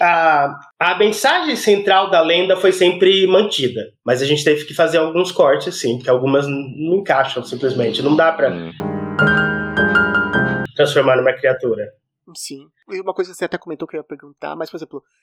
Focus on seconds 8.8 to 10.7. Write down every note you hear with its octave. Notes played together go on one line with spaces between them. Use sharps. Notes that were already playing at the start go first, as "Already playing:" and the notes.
Already playing: G2 D#3 G#3
D#2 D#3 G#3 F6
G6
F6
G2 F3 G#3 G6
F6
F6
C2 C3 F3 G#3 G6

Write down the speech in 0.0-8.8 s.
A, a mensagem central da lenda foi sempre mantida. Mas a gente teve que fazer alguns cortes, sim, porque algumas não encaixam simplesmente. Não dá para hum.